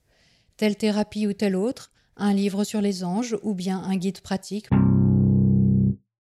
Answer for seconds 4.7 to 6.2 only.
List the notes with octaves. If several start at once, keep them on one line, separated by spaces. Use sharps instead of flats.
C2 G2